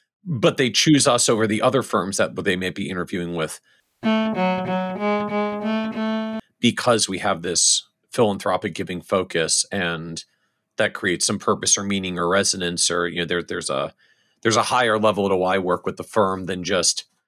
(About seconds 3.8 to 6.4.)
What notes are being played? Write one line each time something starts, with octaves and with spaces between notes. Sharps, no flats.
A3
F#3
F#3
G#3
G#3
A3
A3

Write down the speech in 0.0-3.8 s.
but they choose us over the other firms that they may be interviewing with